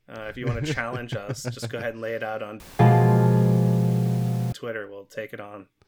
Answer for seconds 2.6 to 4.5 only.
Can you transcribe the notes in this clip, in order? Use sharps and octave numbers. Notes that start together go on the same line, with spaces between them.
B2 F3 G#3 A#3 F4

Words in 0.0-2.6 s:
Uh, if you want to challenge us, just go ahead and lay it out on